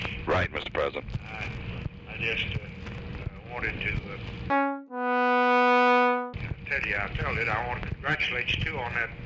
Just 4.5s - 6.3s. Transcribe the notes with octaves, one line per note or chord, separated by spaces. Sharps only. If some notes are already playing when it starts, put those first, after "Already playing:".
Already playing: C#4
B3